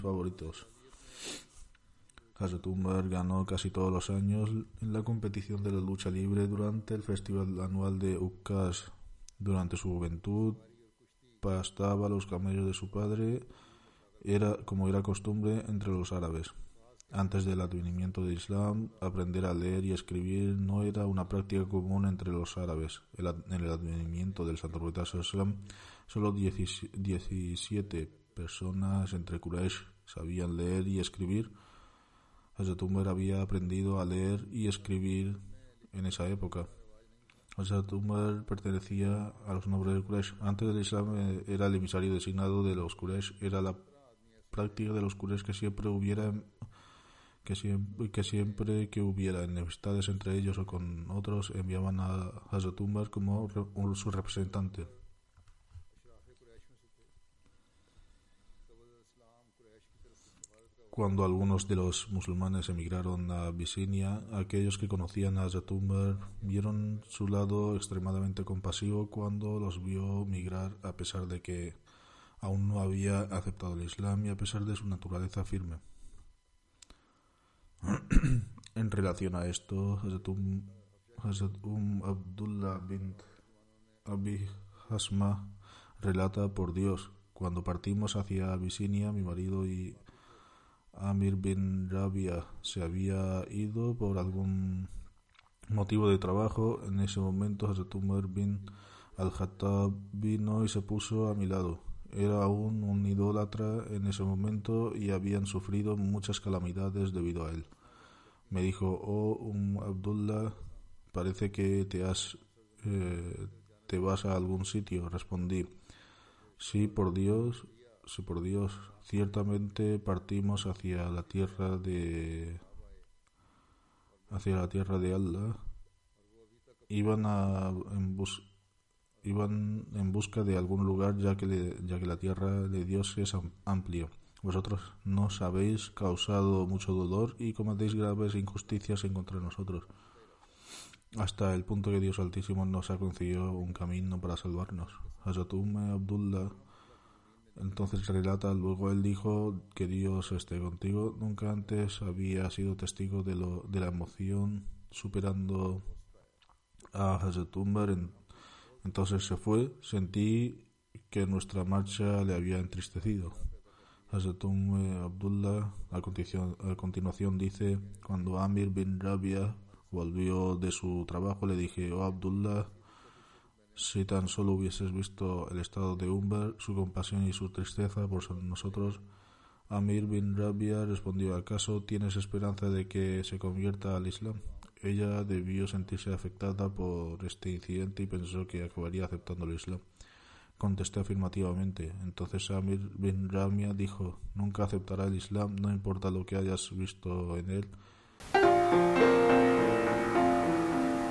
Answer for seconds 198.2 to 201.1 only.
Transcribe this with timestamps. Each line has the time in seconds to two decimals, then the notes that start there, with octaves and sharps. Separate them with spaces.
198.34 G4
198.43 A#1 F4
198.72 F3
198.96 C4
199.00 A#1 A#3
199.29 A#1 C4
199.58 A2
199.86 A#1
200.15 F2 F4
200.43 E3
200.72 F2